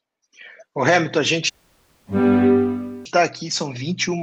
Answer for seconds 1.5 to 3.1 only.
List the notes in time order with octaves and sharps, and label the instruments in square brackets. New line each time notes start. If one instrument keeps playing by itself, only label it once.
[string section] G2 G3 B3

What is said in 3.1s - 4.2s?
está aqui, são 21